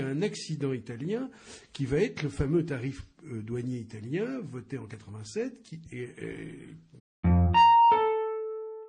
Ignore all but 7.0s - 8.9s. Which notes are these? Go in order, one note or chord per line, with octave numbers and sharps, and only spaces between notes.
F2
A#5
A4